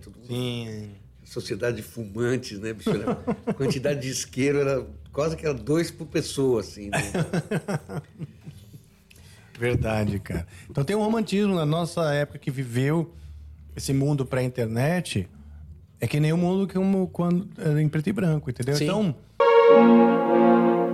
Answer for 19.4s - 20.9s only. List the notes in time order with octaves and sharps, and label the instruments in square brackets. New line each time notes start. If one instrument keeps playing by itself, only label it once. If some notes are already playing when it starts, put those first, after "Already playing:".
Already playing: [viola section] A#4 C#5
F3 A#3 C#4
F3 A#3 C#4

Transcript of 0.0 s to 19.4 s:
Todo mundo Sim. sociedade de fumantes, né, bicho? Era- a quantidade de isqueiro era quase que era dois por pessoa, assim. Né? Verdade, cara. Então tem um romantismo na nossa época que viveu esse mundo pré-internet. É que nem o mundo como quando era em preto e branco, entendeu? Sim. Então